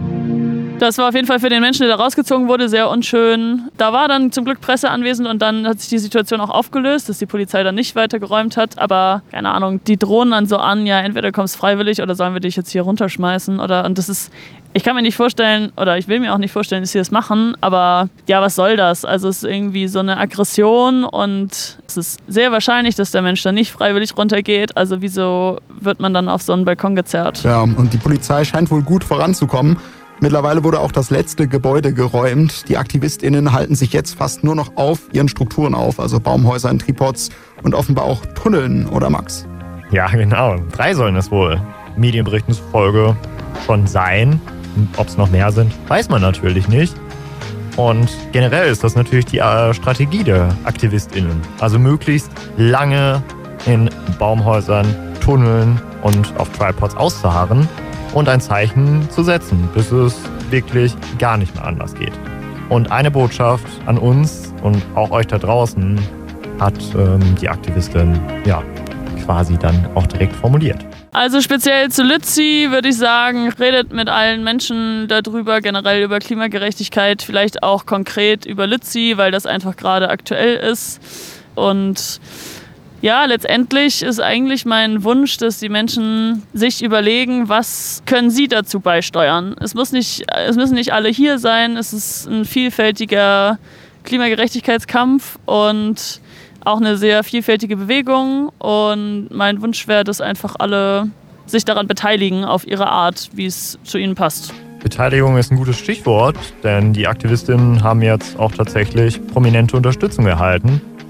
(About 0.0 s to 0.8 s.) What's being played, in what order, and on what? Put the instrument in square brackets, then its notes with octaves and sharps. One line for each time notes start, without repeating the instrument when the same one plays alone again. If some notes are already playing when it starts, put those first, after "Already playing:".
Already playing: [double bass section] F2 A#2 [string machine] D3 A#3 F4